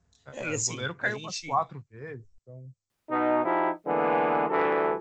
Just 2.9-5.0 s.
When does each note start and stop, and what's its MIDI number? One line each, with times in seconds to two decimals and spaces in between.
3.10 3.44 47
3.10 3.44 63
3.44 3.70 53
3.44 3.70 63
3.44 3.70 64
3.44 3.70 66
3.44 3.70 67
3.86 4.48 50
3.86 4.48 52
3.86 4.48 56
3.86 4.48 58
3.86 4.48 59
4.49 4.95 38
4.49 4.95 43
4.49 4.95 52
4.49 4.95 69